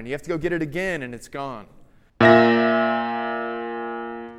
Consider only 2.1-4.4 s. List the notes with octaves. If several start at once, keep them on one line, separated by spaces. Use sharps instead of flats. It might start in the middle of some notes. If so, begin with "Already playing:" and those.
A#2 E5 A#6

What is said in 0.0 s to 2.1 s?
And you have to go get it again, and it's gone.